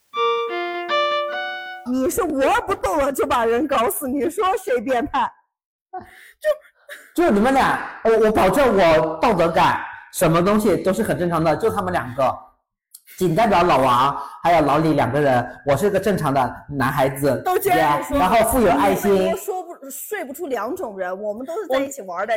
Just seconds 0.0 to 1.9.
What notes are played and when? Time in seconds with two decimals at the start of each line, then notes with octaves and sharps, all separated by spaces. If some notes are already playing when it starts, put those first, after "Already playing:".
0.14 A#4 D6
0.49 F4
0.89 D5
1.29 F#5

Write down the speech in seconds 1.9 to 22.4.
你是我不动了就把人搞死，你说谁变态？就就你们俩，我我保证我道德感，什么东西都是很正常的，就他们两个，仅代表老王还有老李两个人，我是个正常的男孩子，都这样说然后富有爱心说不睡不出两种人，我们都是在一起玩的。